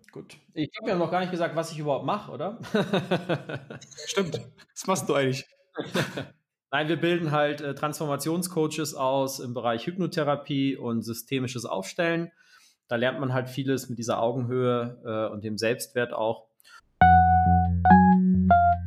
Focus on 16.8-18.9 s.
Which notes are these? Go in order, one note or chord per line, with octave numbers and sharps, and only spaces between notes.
F2 F#5
F2
F#5
F#3 G#5
F2
F5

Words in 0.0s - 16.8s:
Gut. Ich habe ja noch gar nicht gesagt, was ich überhaupt mache, oder? Stimmt. Was machst du eigentlich? Nein, wir bilden halt äh, Transformationscoaches aus im Bereich Hypnotherapie und systemisches Aufstellen. Da lernt man halt vieles mit dieser Augenhöhe äh, und dem Selbstwert auch.